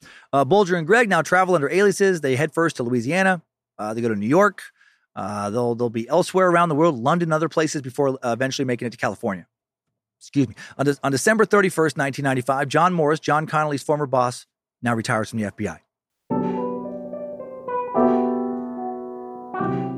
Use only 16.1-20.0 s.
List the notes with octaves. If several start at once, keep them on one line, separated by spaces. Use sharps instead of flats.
F#3 B3 D4 G4 A4
B4
D5
D5
C5
B4
B3 F#4 G4 A4 E5
F#4
F#4
C3 F#3 C4 E4 G4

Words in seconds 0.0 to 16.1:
Uh, Bulger and Greig now travel under aliases. They head first to Louisiana. Uh, they go to New York. Uh, they'll they'll be elsewhere around the world, London, other places before uh, eventually making it to California. Excuse me, on, De- on December 31st, 1995, John Morris, John Connolly's former boss, now retires from the FBI.